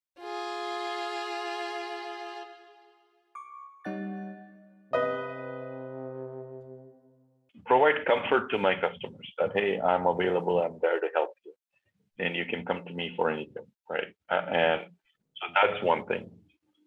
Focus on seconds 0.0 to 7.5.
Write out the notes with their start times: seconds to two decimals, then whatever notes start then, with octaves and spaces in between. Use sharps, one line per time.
0.20 F4 G#4
3.35 C#6 D6
3.85 G3 D#4 C#5 F#5 F#6 A6
4.93 C3 B4 D#5